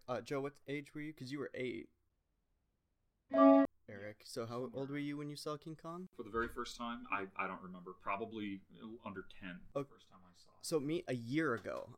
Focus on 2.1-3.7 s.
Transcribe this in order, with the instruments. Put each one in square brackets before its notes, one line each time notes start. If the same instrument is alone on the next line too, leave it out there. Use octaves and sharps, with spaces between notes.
[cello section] C#4 [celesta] E5 D6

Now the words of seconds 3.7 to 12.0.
Eric. So how old were you when you saw King Kong? for the very first time i, I don't remember probably under 10 the Okay. first time i saw it So me a year ago.